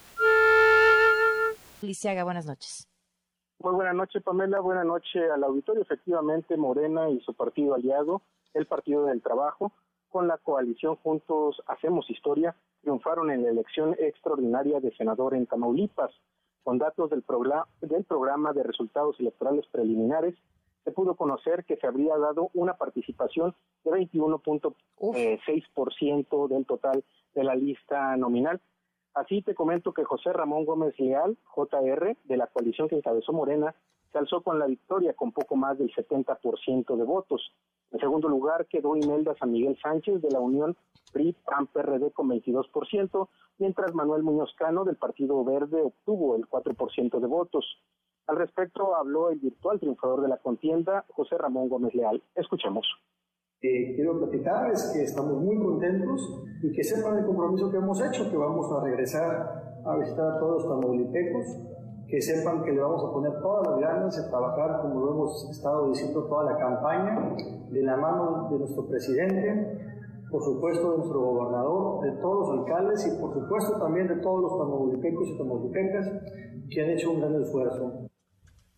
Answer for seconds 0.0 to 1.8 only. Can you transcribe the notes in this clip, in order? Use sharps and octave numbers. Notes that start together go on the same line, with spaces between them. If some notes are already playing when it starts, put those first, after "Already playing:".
A4 F6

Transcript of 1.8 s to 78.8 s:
Lisiaga, buenas noches. Muy buenas noches, Pamela. Buenas noches al auditorio. Efectivamente, Morena y su partido aliado, el Partido del Trabajo, con la coalición Juntos Hacemos Historia triunfaron en la elección extraordinaria de senador en Tamaulipas. Con datos del, del programa de resultados electorales preliminares, se pudo conocer que se habría dado una participación de 21.6% del total de la lista nominal. Así te comento que José Ramón Gómez Leal, JR, de la coalición que encabezó Morena, se alzó con la victoria con poco más del 70% de votos. En segundo lugar quedó Imelda San Miguel Sánchez de la Unión PRI-PAN-PRD con 22%, mientras Manuel Muñoz Cano del Partido Verde obtuvo el 4% de votos. Al respecto habló el virtual triunfador de la contienda, José Ramón Gómez Leal. Escuchemos. Quiero platicarles que estamos muy contentos y que sepan el compromiso que hemos hecho, que vamos a regresar a visitar a todos los tamaulipecos que sepan que le vamos a poner todas las ganas de trabajar, como lo hemos estado diciendo toda la campaña, de la mano de nuestro presidente, por supuesto de nuestro gobernador, de todos los alcaldes y por supuesto también de todos los tamaulipecos y tamaulipecas que han hecho un gran esfuerzo.